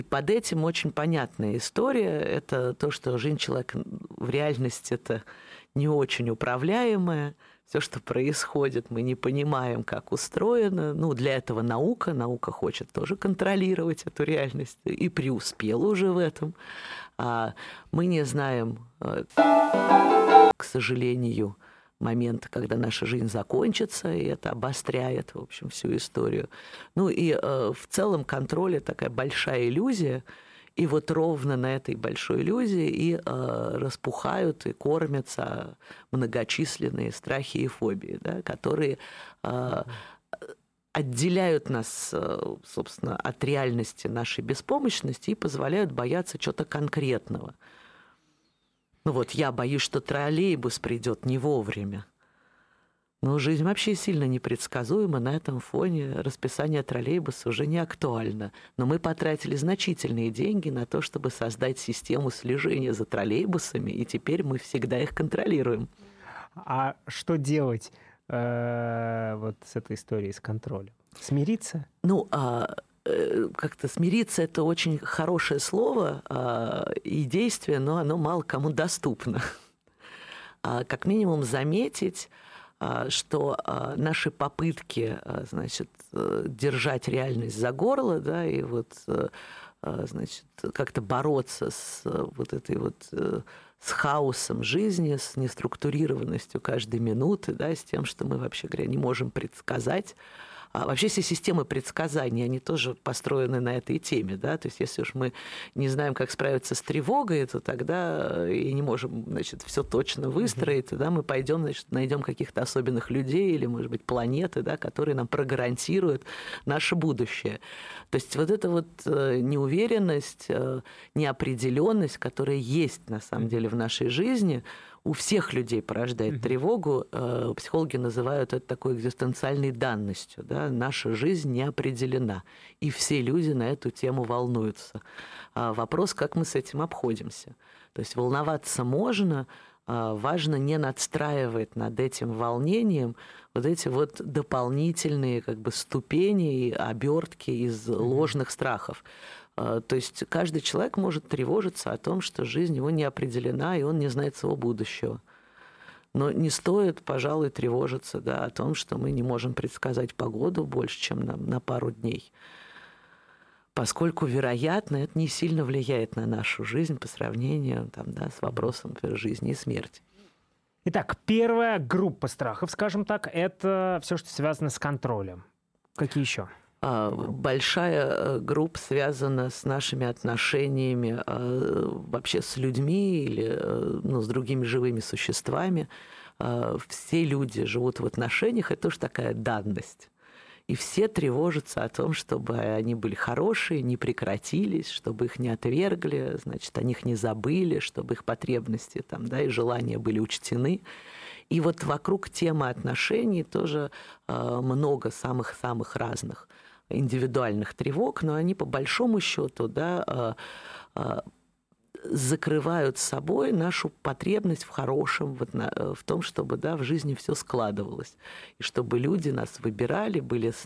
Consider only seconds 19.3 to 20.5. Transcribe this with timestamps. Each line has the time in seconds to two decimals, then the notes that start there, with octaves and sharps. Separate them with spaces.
19.37 D4 E5 G#5
19.73 G3 B3
19.89 C#4 E4 G4 G5 G#5
20.09 F4 A4
20.28 E4 F4 A4 A#4 G5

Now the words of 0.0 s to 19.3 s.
под этим очень понятная история. Это то, что жизнь человека в реальности это не очень управляемая. Все, что происходит, мы не понимаем, как устроено. Ну, для этого наука. Наука хочет тоже контролировать эту реальность и преуспела уже в этом. А мы не знаем, э,